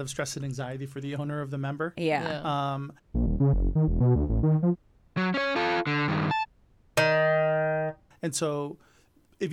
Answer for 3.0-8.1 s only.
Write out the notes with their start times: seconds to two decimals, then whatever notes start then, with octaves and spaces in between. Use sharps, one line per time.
3.14 A#1
3.26 D#1
3.40 C#3
3.53 F#1
3.75 D#3
3.88 E1
4.00 B2
4.16 D2
4.29 A1
4.43 D#3
4.63 F3
5.17 F#3
5.34 C#4 C#5
5.56 F4 A4
5.87 D3
6.08 G2 D#3
6.31 A5
6.97 D#3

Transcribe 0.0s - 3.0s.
of stress and anxiety for the owner of the member. Yeah. Yeah. Um,